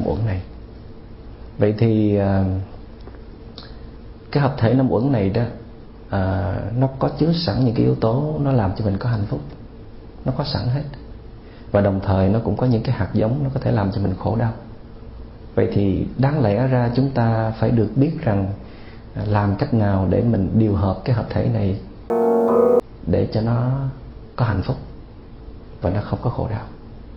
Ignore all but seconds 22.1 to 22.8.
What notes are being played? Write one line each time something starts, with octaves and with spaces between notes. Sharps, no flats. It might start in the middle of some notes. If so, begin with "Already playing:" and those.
Already playing: A#2 F#3 A3
C#4
F#2 D#3 G3 B3